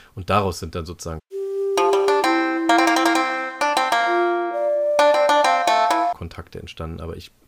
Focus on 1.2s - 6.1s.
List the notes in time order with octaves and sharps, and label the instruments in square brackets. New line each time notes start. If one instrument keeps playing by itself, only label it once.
[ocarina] G4
[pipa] F3
G3
D4
[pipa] C4 [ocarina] E4
[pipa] A#3
C4
A#3
C4
A#3
C4
D4
C4
A#3
[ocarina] F4
D5
[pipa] D4
C4
D4
[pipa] C4 [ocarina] F5
[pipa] A3
E3